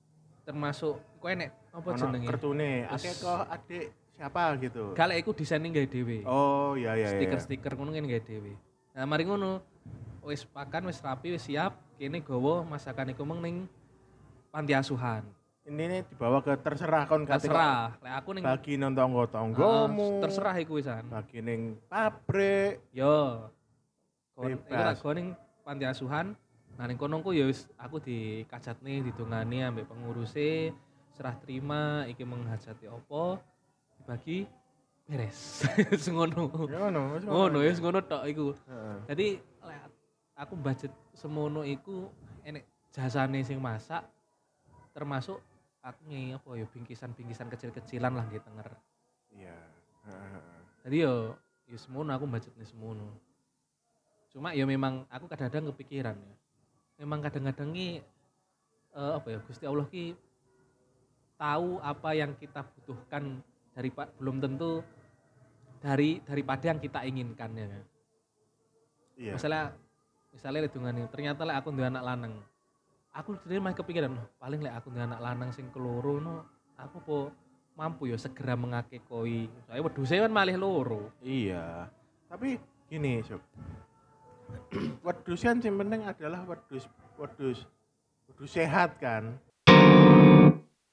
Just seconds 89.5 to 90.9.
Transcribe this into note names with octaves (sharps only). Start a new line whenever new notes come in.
D#2 D3 F#3 B3 A#4 C5